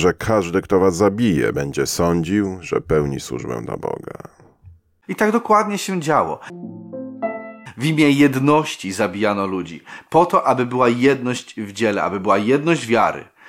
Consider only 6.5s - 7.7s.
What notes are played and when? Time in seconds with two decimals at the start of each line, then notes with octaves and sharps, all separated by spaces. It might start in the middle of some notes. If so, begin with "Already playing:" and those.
Already playing: F3
6.63 A2
6.93 C4
7.22 A3 E5